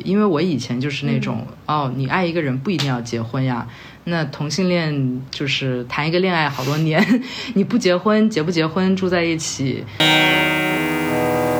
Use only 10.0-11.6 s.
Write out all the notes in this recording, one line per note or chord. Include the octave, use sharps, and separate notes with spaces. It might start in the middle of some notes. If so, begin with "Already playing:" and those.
Already playing: B2 D#3 F#3
E2
E2
B2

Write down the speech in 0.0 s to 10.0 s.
因为我以前就是那种、哦，你爱一个人不一定要结婚呀。那同性恋就是谈一个恋爱好多年，你不结婚，结不结婚，住在一起